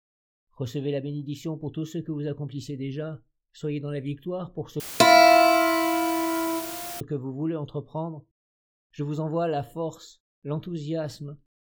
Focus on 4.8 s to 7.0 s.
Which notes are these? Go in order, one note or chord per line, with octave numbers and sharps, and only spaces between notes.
E4 F4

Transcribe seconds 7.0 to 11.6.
que vous voulez entreprendre. Je vous envoie la force, l'enthousiasme,